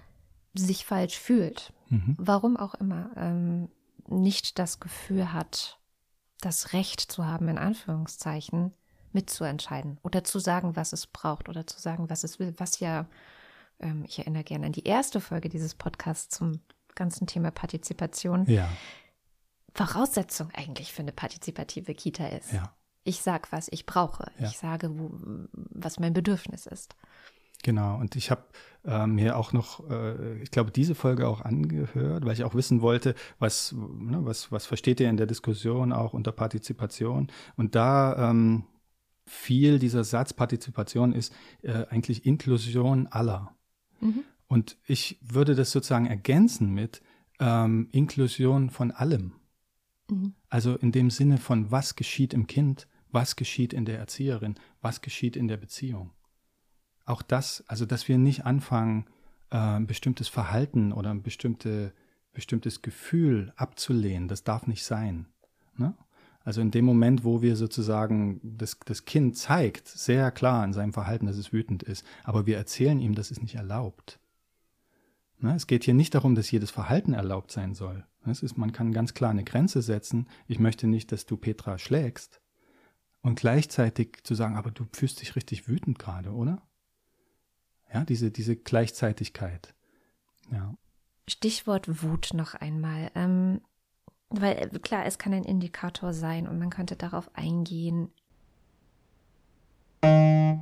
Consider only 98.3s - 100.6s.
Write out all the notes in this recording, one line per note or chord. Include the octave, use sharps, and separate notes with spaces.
D#3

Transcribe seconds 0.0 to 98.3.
sich falsch fühlt, mhm. warum auch immer, ähm, nicht das Gefühl hat, das Recht zu haben, in Anführungszeichen, mitzuentscheiden oder zu sagen, was es braucht oder zu sagen, was es will, was ja, ähm, ich erinnere gerne an die erste Folge dieses Podcasts zum ganzen Thema Partizipation. Ja. Voraussetzung eigentlich für eine partizipative Kita ist. Ja. Ich sag, was ich brauche. Ja. Ich sage, wo, was mein Bedürfnis ist. Genau, und ich habe äh, mir auch noch, äh, ich glaube, diese Folge auch angehört, weil ich auch wissen wollte, was, ne, was, was versteht ihr in der Diskussion auch unter Partizipation? Und da ähm, fiel dieser Satz, Partizipation ist äh, eigentlich Inklusion aller. Mhm. Und ich würde das sozusagen ergänzen mit ähm, Inklusion von allem. Mhm. Also in dem Sinne von, was geschieht im Kind, was geschieht in der Erzieherin, was geschieht in der Beziehung auch das, also dass wir nicht anfangen, äh, ein bestimmtes Verhalten oder ein bestimmte, bestimmtes Gefühl abzulehnen, das darf nicht sein. Ne? Also in dem Moment, wo wir sozusagen das, das Kind zeigt, sehr klar in seinem Verhalten, dass es wütend ist, aber wir erzählen ihm, das ist nicht erlaubt. Ne? Es geht hier nicht darum, dass jedes Verhalten erlaubt sein soll. Es ist, man kann ganz klar eine Grenze setzen. Ich möchte nicht, dass du Petra schlägst. Und gleichzeitig zu sagen, aber du fühlst dich richtig wütend gerade, oder? Ja, diese, diese Gleichzeitigkeit. Ja. Stichwort Wut noch einmal. Ähm, weil klar, es kann ein Indikator sein und man könnte darauf eingehen.